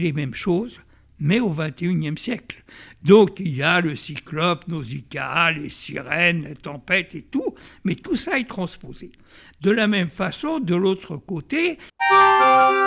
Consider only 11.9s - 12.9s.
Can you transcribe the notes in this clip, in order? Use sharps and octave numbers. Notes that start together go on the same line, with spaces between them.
G5 A#5
G4 D6
A5 C6
C4 D6 F6
D6 F6
G4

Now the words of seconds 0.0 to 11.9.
les mêmes choses mais au XXIe siècle. Donc il y a le cyclope, Nausicaa, les sirènes, les tempêtes et tout, mais tout ça est transposé. De la même façon, de l'autre côté,